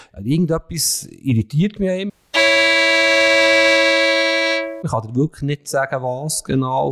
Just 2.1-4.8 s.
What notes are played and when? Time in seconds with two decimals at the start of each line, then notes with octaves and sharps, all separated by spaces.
2.34 E4 C#5